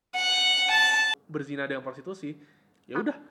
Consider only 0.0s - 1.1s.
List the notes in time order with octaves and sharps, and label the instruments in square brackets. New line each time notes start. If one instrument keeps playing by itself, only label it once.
[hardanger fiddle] F#5
A5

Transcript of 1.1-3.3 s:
berzina dengan prostitusi, ya udah.